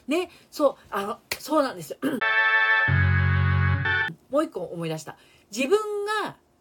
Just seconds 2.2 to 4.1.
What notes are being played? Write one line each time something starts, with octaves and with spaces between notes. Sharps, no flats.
A4 C#5 E5 G5 A5
F#2 C#3
F#4 A4 G5 A5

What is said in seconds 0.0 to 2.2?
ね、そう、あの、そうなんですよ。